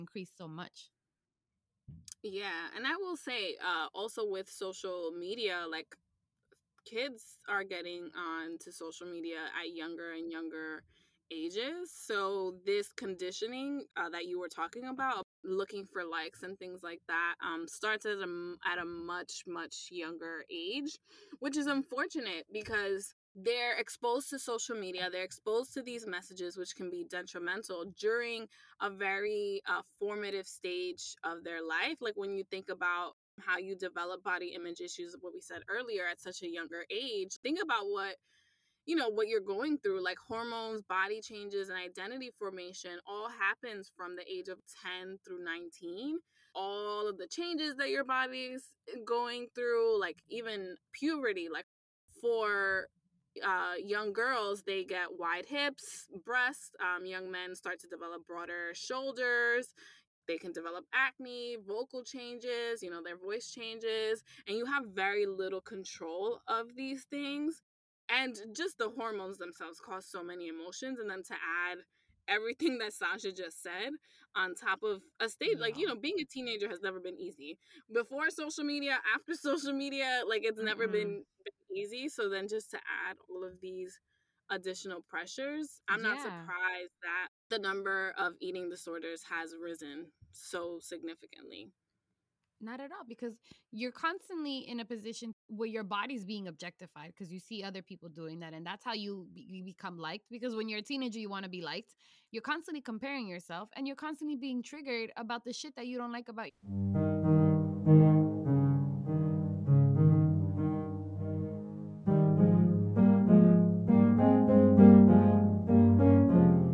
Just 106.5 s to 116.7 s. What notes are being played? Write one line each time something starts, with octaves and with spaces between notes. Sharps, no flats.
G2
D#3
G2 D#3
G#2 D#3
G2 C#3
G2 D#3
G#2 C#3
D#3
G2
D#3
G2
D#3
G#2
G#2 D#3 G3
F3 G#3
G#2
G3 A#3
G#2 F3 G#3
G#2 G3 A#3
G#3 C4
G2 G#3 C4
G3 A#3
G2 F3 G#3
G2 G3 A#3
A#3 C#4
F2 C3 F3 G#3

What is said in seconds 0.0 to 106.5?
increased so much. Yeah, and I will say uh also with social media like kids are getting on to social media at younger and younger ages. So this conditioning uh, that you were talking about, looking for likes and things like that, um, starts at a at a much much younger age, which is unfortunate because they're exposed to social media they're exposed to these messages which can be detrimental during a very uh, formative stage of their life like when you think about how you develop body image issues what we said earlier at such a younger age think about what you know what you're going through like hormones body changes and identity formation all happens from the age of 10 through 19 all of the changes that your body's going through like even puberty like for uh, young girls they get wide hips breasts um, young men start to develop broader shoulders. They can develop acne vocal changes you know their voice changes and you have very little control of these things. And just the hormones themselves cause so many emotions and then to add everything that Sasha just said on top of a state like you know being a teenager has never been easy. Before social media after social media like it's mm-hmm. never been easy so then just to add all of these additional pressures i'm yeah. not surprised that the number of eating disorders has risen so significantly not at all, because you're constantly in a position where your body's being objectified because you see other people doing that. And that's how you, be, you become liked. Because when you're a teenager, you want to be liked. You're constantly comparing yourself and you're constantly being triggered about the shit that you don't like about